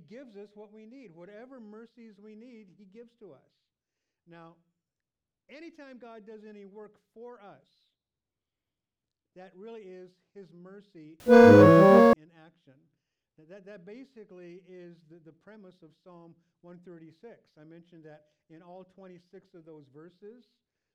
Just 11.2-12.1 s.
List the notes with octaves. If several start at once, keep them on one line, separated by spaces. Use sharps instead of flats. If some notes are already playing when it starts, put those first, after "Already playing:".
A#3 B4
G#2
E3 C#5
G3
A#3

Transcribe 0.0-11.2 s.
gives us what we need. Whatever mercies we need, He gives to us. Now, anytime God does any work for us, that really is His mercy